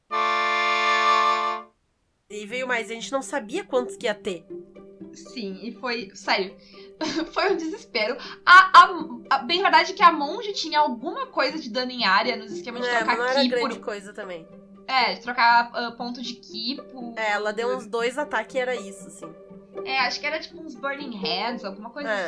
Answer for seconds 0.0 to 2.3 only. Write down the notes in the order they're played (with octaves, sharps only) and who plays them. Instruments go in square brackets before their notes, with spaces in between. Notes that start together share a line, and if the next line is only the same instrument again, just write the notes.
[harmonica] A3 F4 D5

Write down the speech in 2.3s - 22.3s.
E veio mais. E a gente não sabia quantos que ia ter. Sim, e foi. Sério. foi um desespero. A, a, a- bem verdade é que a monge tinha alguma coisa de dano em área nos esquemas de É, mas trocar não era grande por. coisa também. É, de trocar ah, ponto de ki por. É, ela deu uns dois ataques e era isso, assim. É, acho que era tipo uns Burning Hands, alguma coisa É.